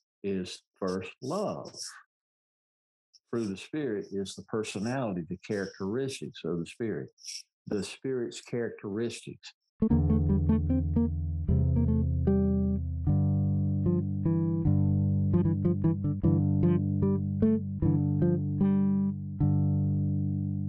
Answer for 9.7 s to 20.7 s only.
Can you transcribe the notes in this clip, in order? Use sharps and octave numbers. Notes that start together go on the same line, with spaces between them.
A3
E2 D3 A#3
A3
G3
A3
C4
A#3
E2 C3 G3
A#3
A3
G3
G2 D3
F3
E3
G2 D3
F3
E3
F3
E3
D3
G2 D3 E3
F3
G3
A3
G2 D3 E3
F3
G3
G2 D3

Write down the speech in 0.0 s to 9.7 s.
is first love. Of the spirit is the personality, the characteristics of the spirit, the spirit's characteristics,